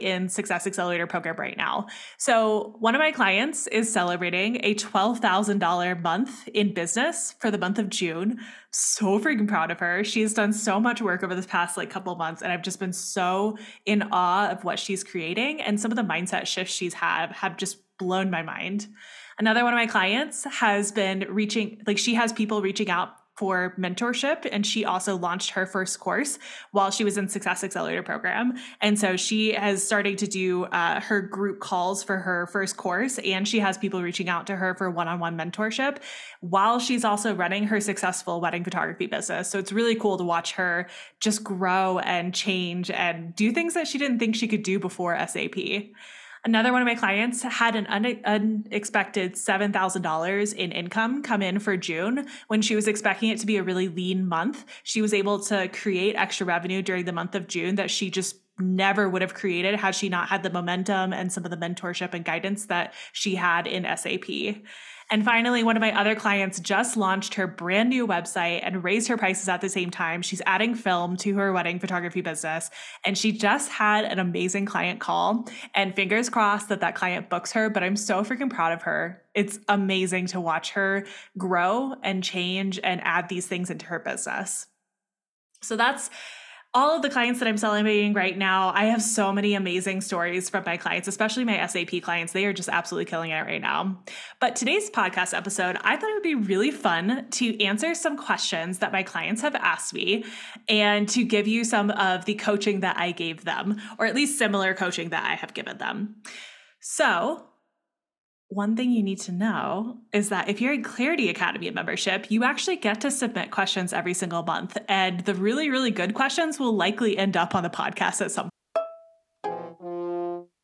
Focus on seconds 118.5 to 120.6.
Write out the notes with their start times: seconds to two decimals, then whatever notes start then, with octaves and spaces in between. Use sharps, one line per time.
118.76 E5
119.44 B2 E3 F3 G#4 G5
119.81 F3 F4